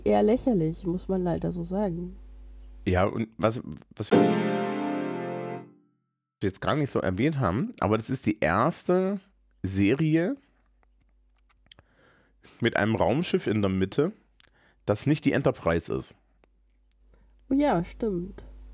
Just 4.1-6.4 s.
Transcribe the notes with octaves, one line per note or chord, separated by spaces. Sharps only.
C3 F3 G#3 A3 D4 F4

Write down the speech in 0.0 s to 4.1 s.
eher lächerlich, muss man leider so sagen. Ja, und was, was